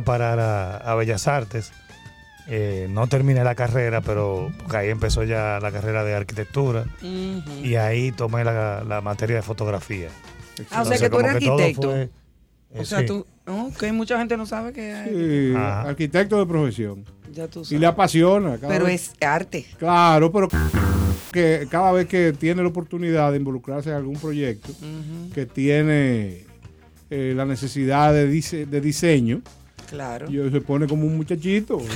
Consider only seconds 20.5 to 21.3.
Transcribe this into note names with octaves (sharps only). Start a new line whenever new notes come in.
D#2
E2 G2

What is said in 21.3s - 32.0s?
que cada vez que tiene la oportunidad de involucrarse en algún proyecto que tiene eh, la necesidad de, dise- de diseño, Claro. yo se pone como un muchachito.